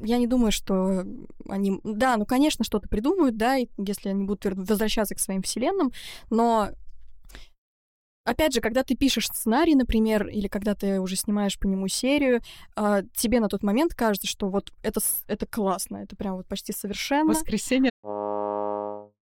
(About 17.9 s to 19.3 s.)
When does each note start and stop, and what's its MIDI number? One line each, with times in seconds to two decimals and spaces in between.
18.06 19.03 44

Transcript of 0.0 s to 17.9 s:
я не думаю, что они, да, ну, конечно, что-то придумают, да, если они будут возвращаться к своим вселенным, но Опять же, когда ты пишешь сценарий, например, или когда ты уже снимаешь по нему серию, э, тебе на тот момент кажется, что вот это, это классно, это прям вот почти совершенно. Воскресенье